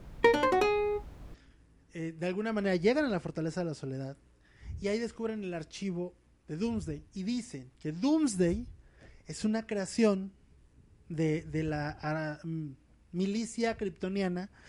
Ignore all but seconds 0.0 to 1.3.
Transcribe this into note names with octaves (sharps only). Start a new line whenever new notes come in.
A#4
D4
C5
F#4
G#4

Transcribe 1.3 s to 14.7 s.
Eh, de alguna manera llegan a la fortaleza de la soledad y ahí descubren el archivo de Doomsday y dicen que Doomsday es una creación de, de la ah, mm, milicia kryptoniana